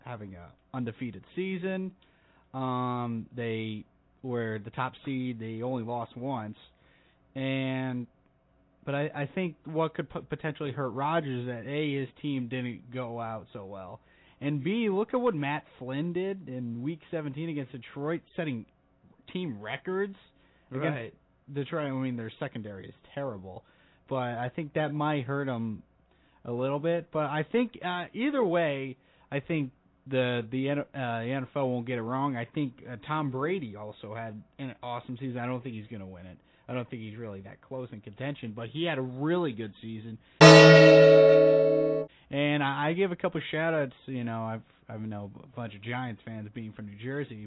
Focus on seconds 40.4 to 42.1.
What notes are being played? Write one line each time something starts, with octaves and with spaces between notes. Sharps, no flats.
D#3 C#4 A4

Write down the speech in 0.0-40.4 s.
having a undefeated season. Um, they were the top seed. They only lost once, and but I, I think what could p- potentially hurt Rodgers is that a his team didn't go out so well, and b look at what Matt Flynn did in Week 17 against Detroit, setting team records against Right. Detroit. I mean their secondary is terrible, but I think that might hurt them a little bit. But I think uh, either way, I think the the uh, the NFL won't get it wrong. I think uh, Tom Brady also had an awesome season. I don't think he's going to win it. I don't think he's really that close in contention, but he had a really good season.